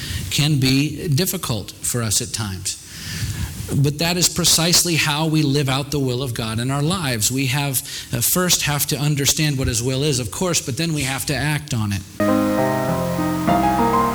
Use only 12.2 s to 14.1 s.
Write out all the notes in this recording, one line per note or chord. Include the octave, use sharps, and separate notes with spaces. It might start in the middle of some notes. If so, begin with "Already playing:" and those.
Already playing: G#2 D#5
C4
C3
F2
D#4
C2 F5
G#5
A#3 A#5
C6